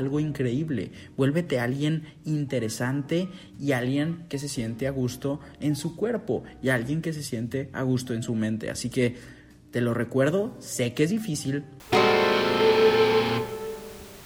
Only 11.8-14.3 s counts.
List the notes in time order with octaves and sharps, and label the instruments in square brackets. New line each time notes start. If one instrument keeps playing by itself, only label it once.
[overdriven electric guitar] A#2 C4 [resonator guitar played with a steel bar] G3 G#3 F#4 [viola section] A4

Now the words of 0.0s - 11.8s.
algo increíble. Vuélvete alguien interesante y alguien que se siente a gusto en su cuerpo y alguien que se siente a gusto en su mente. Así que te lo recuerdo, sé que es difícil,